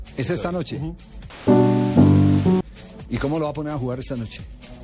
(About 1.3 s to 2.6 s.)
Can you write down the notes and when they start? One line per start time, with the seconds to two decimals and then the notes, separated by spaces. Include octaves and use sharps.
1.47 B2 G3 D4 F#4
1.96 G1 G2 D3
2.46 F#3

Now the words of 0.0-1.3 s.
¿Es esta noche?